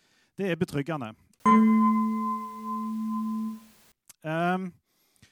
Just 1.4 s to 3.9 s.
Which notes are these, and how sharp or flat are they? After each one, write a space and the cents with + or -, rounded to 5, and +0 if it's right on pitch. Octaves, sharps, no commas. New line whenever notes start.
A3 -5 C6 -30